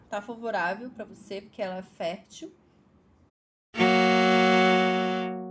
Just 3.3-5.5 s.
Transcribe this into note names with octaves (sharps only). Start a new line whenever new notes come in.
F#3 A#3